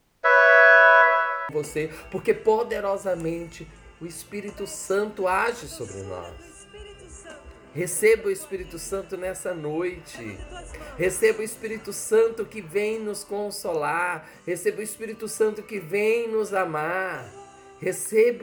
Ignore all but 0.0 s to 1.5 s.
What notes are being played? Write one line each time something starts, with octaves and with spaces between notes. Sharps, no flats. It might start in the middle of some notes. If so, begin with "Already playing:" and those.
B4 C#5 E5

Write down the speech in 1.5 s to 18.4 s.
você, porque poderosamente o Espírito Santo age sobre nós. Receba o Espírito Santo nessa noite. Receba o Espírito Santo que vem nos consolar. Receba o Espírito Santo que vem nos amar. Receba